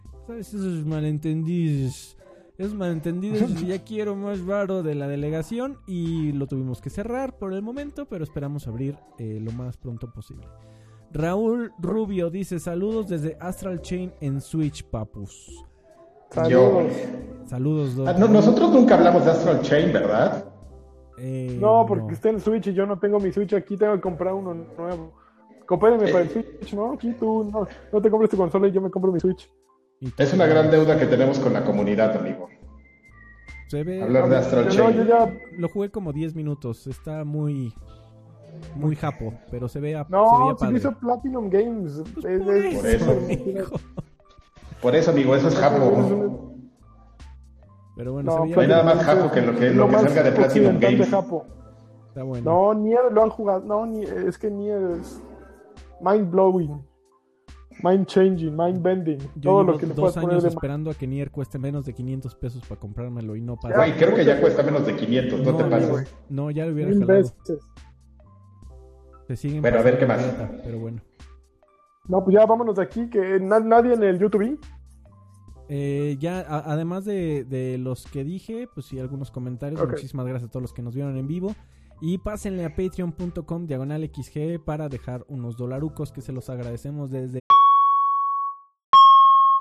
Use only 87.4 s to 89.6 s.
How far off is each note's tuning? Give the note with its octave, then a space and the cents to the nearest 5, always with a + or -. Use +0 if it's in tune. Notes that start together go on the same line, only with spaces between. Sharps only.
C#6 +10
C#6 -35